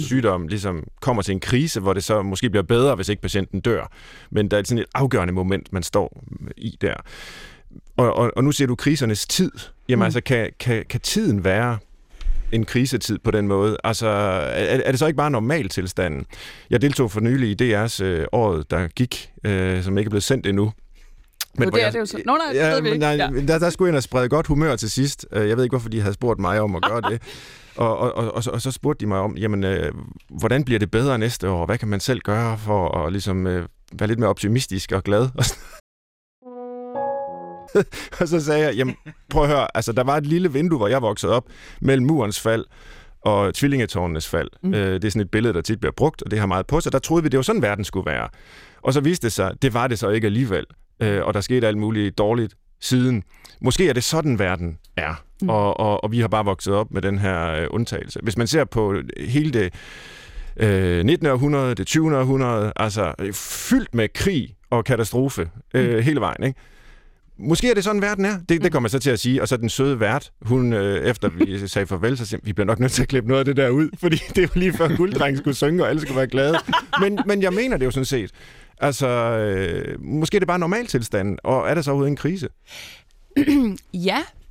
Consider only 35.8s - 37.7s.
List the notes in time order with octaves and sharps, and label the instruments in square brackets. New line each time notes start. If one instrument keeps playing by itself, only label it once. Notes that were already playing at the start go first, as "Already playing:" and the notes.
[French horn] B3
[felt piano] C#5 G#5
[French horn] F2